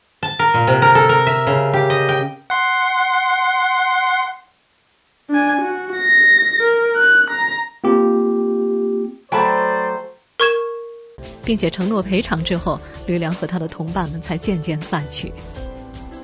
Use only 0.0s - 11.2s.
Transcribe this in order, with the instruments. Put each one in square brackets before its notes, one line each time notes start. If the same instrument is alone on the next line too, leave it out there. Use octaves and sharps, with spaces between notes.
[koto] A5
A#4
A#2
C3
A#4
A4
A#4
E5
C#3
G4
D#5
G5
[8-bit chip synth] F#5 C6
[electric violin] D4 G#5
F#4
A#6
A#4
F#6
A#5
[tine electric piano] A#3 C4 F4 G4
[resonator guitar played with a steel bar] F#3 A3 [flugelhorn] C5 [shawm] D5 [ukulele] G5 A5 B5
[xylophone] A#4 C#6 G#6 E7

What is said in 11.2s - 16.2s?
并且承诺赔偿之后，吕梁和他的同伴们才渐渐散去。